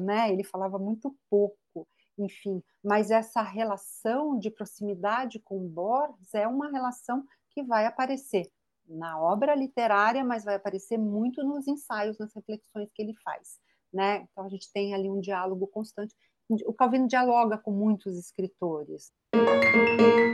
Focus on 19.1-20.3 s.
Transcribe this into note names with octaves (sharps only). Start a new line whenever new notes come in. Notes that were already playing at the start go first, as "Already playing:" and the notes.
A#3
C#5
C7
A#3
E7
A#3
B6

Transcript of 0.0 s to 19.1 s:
né? Ele falava muito pouco, enfim. Mas essa relação de proximidade com Borges é uma relação que vai aparecer na obra literária, mas vai aparecer muito nos ensaios, nas reflexões que ele faz, né? Então a gente tem ali um diálogo constante. O Calvino dialoga com muitos escritores,